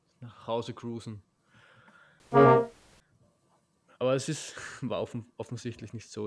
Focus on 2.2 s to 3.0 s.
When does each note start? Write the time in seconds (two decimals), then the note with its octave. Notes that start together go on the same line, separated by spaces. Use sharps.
2.33 C#3 A#3
2.43 C3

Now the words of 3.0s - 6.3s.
Aber es ist, war offen, offensichtlich nicht so.